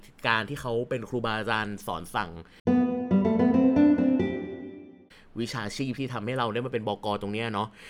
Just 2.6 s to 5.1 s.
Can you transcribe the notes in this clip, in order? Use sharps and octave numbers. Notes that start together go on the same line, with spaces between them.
B3
G3
A3
B3
C4
D4
C4
G4